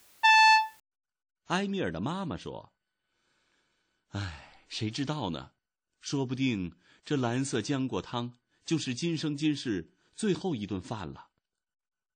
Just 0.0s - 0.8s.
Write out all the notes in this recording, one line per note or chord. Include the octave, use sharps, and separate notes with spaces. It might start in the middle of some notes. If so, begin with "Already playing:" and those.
A5